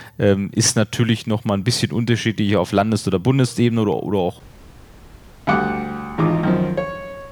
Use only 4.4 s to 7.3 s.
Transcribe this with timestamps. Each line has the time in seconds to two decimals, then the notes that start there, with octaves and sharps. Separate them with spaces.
5.47 D2 G3 F#5 D6
6.18 G#1 E2 D#4 F4 D6
6.43 F#2 D#3 F3
6.77 C#5